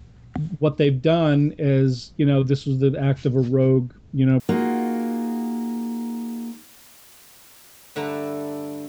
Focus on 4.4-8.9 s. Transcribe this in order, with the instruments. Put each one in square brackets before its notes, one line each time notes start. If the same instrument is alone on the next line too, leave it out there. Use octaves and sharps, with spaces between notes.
[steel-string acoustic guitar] A#3 D#4 F4 F#4 G#4
[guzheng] G2 D3 A3 B4 E5 A#5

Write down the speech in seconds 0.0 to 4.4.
what they've done is, you know, this was the act of a rogue, you know,